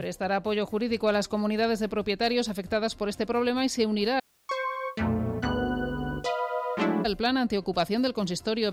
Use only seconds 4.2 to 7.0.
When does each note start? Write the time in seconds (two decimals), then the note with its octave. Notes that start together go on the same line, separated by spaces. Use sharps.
4.49 C5 C#6
4.97 B1 F2 A#2 A3
5.42 G#1 D2 B3 F#6
6.24 B4 D#5 F5 B5
6.77 F3 F#3 G#3 A3 D4 E4